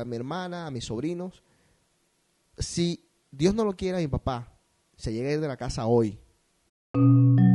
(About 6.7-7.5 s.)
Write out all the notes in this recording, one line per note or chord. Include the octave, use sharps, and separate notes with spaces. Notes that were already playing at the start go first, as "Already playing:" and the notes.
B2 C#4
F#3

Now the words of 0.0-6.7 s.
a mi hermana, a mis sobrinos. Si Dios no lo quiera, mi papá se llega a ir de la casa hoy,